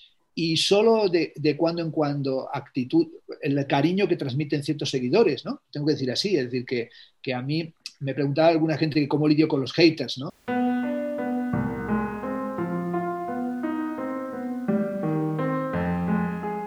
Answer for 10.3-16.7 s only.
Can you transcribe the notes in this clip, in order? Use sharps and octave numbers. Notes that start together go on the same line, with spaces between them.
B3
D4
B3
C2
G#3
C4
F3
F4
B3
D#4
C4
B3
G3
D#3
C4
F2
G#3
G#4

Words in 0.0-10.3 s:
Y solo de, cuando en cuando actitud, el cariño que transmiten ciertos seguidores, ¿no? Tengo que decir así, es decir, que, que a mí me preguntaba alguna gente cómo lidio con los haters, ¿no?